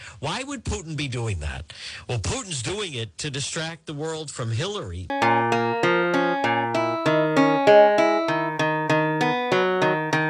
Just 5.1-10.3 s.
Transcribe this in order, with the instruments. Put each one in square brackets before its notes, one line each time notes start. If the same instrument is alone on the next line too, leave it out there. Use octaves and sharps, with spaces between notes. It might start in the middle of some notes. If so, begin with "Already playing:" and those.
Already playing: [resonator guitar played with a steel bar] C#4
A#2
A#3
F3
C#4
A#2
E4
D#3
C#4
G#3
E4
D#3
D#3
D#3
B3
F#3
D#3
D#3